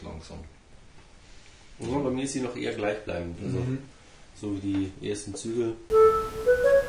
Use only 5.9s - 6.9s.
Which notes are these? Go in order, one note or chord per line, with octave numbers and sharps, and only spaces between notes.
A4
B4
C#5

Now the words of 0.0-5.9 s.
langsam. Ja, bei mir ist sie noch eher gleichbleibend. Also, So wie die ersten Züge.